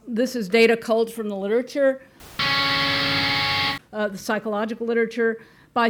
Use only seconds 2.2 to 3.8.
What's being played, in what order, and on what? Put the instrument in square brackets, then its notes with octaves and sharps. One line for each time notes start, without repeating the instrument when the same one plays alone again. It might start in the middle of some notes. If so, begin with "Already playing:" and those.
[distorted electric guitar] D3 C#4